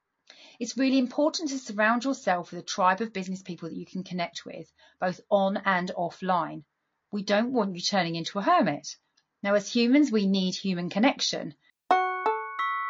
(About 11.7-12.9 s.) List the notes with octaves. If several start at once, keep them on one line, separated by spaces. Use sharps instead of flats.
F#4 C#6 F#6 C#7
A4
C#6 E6 B6